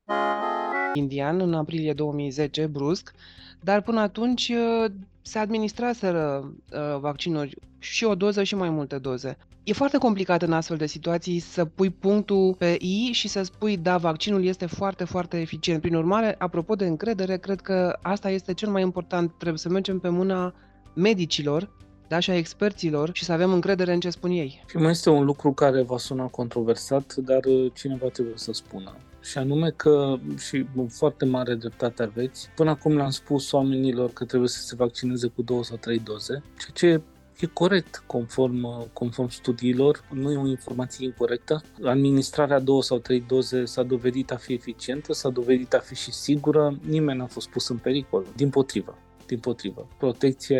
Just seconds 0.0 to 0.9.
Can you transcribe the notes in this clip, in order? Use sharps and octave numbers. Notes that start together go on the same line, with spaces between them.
G#3 C#4 F4 G#4 D#5
A3 C4 F4 G#4
C#4 F#4 E5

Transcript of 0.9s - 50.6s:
indian în aprilie 2010, brusc, dar până atunci uh, se administraseră uh, vaccinuri și o doză și mai multe doze. E foarte complicat în astfel de situații să pui punctul pe I și să spui da, vaccinul este foarte, foarte eficient. Prin urmare, apropo de încredere, cred că asta este cel mai important. Trebuie să mergem pe mâna medicilor da, și a experților și să avem încredere în ce spun ei. Și mai este un lucru care va suna controversat, dar uh, cineva trebuie să spună. Și anume că, și foarte mare dreptate aveți, până acum le-am spus oamenilor că trebuie să se vaccineze cu două sau trei doze, ceea ce e corect conform, conform studiilor, nu e o informație incorrectă. Administrarea două sau trei doze s-a dovedit a fi eficientă, s-a dovedit a fi și sigură, nimeni n-a fost pus în pericol, din potrivă din potrivă. Protecția